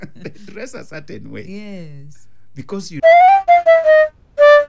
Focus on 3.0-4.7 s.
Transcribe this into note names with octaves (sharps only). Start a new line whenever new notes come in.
E5
F5
F#5
G5
F5
E5
D#5
D5